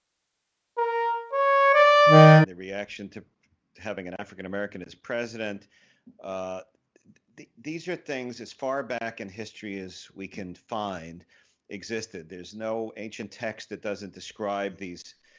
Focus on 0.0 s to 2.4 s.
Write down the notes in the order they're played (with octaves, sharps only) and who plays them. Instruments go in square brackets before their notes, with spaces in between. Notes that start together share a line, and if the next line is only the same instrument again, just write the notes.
[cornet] A#4
C#5
D5
[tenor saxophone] D#3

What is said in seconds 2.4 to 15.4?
the reaction to having an African American as president. Uh, th- these are things as far back in history as we can find existed. There's no ancient text that doesn't describe these